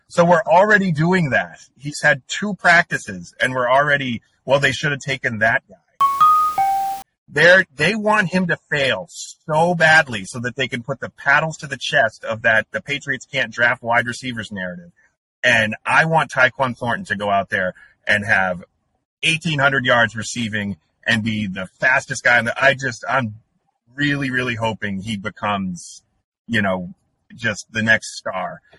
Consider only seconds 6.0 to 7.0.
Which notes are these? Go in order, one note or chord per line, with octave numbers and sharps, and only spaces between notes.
C#6
D#6
G5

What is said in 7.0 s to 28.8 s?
They're, they want him to fail so badly so that they can put the paddles to the chest of that the Patriots can't draft wide receivers narrative. And I want Tyquan Thornton to go out there and have 1800 yards receiving and be the fastest guy the, I just, I'm really, really hoping he becomes, you know, just the next star